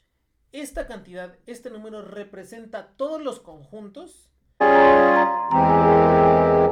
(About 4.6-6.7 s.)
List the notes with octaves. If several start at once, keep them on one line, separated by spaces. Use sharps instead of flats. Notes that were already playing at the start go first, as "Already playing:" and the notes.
Already playing: G3 C#4 F4 G#4
A#5
C6
A#5
E2 E3 G#3 C4 G4 A#5
G#5
G#4
A#4